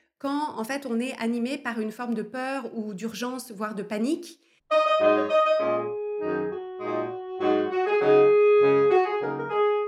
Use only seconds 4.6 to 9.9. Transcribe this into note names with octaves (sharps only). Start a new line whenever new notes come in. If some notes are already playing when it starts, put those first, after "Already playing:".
D#5
D#5
G#2 F#3 D#4 D#5
C#5
D#5
D#5
A#2 G#3 C#4 D#5
G#4
F#2 D#3 F#3 D#4
F#4
A#2 G#3 D#4
G#2 F#3 D#4 F#4
F#4
G#4
C#3 F#3 D#4 G#4
F#2 C#3 G#3 C#4
F#4
G#4
C#3 F#3 A#3 D#4 A#4
A#4
G#4